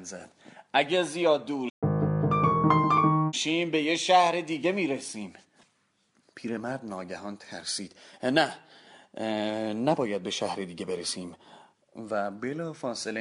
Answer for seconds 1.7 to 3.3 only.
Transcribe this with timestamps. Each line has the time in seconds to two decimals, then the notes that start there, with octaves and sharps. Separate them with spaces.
1.83 G#1
2.02 G#1
2.23 G#1
2.31 D6
2.43 E1 C#6
2.63 D#3
2.70 C6
2.84 D#3
2.90 D6
2.97 C#6
3.03 D#3